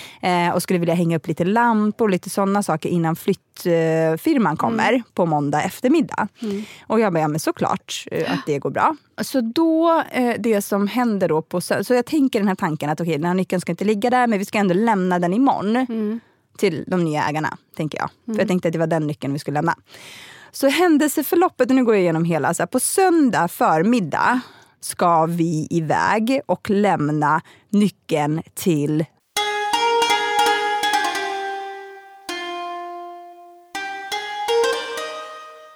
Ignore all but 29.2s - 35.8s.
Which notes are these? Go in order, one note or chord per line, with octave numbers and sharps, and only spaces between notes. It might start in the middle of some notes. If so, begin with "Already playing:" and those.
G#4
A#4
A#4
G#4
A#4
G#4
G#4
G4
F4
G4
F4
G4
G#4
A#4
C5
D5
D#5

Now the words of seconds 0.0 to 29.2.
eh, och skulle vilja hänga upp lite lampor och lite sådana saker innan flytt flyttfirman kommer på måndag eftermiddag. Och jag bara, ja men såklart eh, att det går bra. Så då, eh, det som händer då på så jag tänker den här tanken att okej, den här nyckeln ska inte ligga där, men vi ska ändå lämna den imorgon till de nya ägarna, tänker jag. För jag tänkte att det var den nyckeln vi skulle lämna. Så händelseförloppet, och nu går jag igenom hela, så här, på söndag förmiddag ska vi iväg och lämna nyckeln till